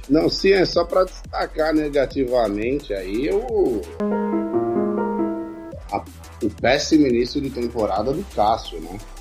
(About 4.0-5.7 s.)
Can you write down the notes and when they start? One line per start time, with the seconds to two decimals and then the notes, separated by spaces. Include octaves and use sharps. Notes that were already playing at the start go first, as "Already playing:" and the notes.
Already playing: G#3
4.11 A#4
4.32 E4
4.53 A#2
4.76 G#3
4.98 A#4
5.19 E4